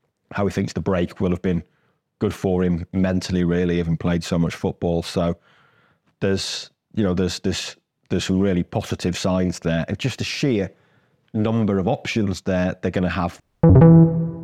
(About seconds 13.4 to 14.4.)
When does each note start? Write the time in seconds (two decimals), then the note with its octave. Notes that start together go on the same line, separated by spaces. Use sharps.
13.63 E3
13.69 F#2
13.75 C3
13.81 E3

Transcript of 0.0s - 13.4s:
how he thinks the break will have been good for him mentally, really, having played so much football. So there's you know there's this there's some really positive signs there. And just the sheer number of options there they're going to have.